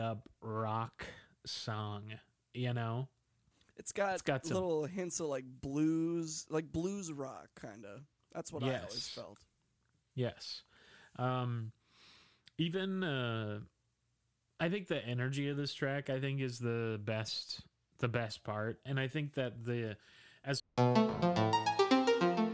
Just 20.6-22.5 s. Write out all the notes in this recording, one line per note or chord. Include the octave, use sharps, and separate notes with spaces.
B2
A3
G#1
F3
A2
A#5
G#5
G4
C4
A#4
F3
A3